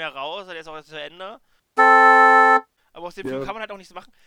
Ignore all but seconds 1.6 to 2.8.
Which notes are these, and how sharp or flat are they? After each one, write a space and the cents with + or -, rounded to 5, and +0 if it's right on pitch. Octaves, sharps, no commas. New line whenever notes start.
C4 +5 A4 +0